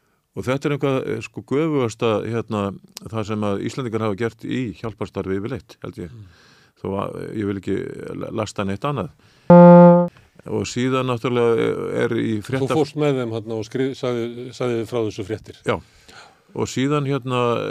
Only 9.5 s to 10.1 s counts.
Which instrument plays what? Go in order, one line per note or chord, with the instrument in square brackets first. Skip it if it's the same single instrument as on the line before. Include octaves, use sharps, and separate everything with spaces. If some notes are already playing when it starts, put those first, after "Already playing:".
Already playing: [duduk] F3